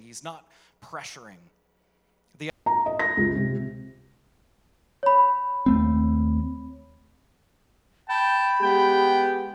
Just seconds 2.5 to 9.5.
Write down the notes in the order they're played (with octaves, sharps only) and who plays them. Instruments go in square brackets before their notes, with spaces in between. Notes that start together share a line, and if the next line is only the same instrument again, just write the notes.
[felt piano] A#5
D#5
A#6
C#2
C3
[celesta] C#5 B5
[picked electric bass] D#2 A3 C4
[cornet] G5 [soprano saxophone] A5 [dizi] B5
[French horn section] G#3 G4 [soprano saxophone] B3 [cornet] G5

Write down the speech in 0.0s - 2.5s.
He's not pressuring. The